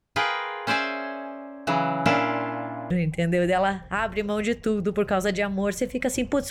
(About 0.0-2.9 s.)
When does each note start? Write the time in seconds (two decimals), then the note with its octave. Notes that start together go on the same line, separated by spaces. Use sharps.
0.16 F4 G#4 A#4 B4 G5
0.67 C#4 C5 D5 E5 G#5
1.67 C#3 E3 F#3
2.06 A#2 C#4 D4 E4 F4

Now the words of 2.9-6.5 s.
entendeu? Ela abre mão de tudo por causa de amor. Você fica assim, putz,